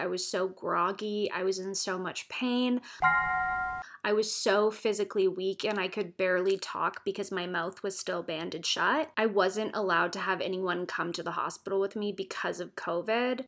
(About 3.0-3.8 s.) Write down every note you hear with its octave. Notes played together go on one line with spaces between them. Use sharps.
F#5 G#5 C6 F6 A#6 C7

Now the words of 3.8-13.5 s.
I was so physically weak and I could barely talk because my mouth was still banded shut. I wasn't allowed to have anyone come to the hospital with me because of COVID.